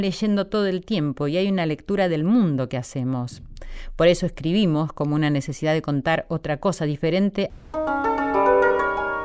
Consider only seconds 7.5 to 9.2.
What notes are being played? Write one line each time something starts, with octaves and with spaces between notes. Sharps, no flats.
D#4
C#4
A4
C#4
G3
B4
A#4
C#5
G#5